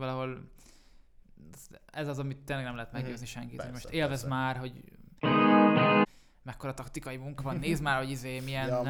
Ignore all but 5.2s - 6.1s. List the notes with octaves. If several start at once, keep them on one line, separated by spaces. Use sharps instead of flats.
D#3 G#3 B3 D#4 G#4
D#3 G#3 B3 D#4 G#4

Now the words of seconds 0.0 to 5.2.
valahol ez- az, amit tényleg nem lehet meggyőzni Mhm. senkit. Persze, hogy most élvez persze. már, hogy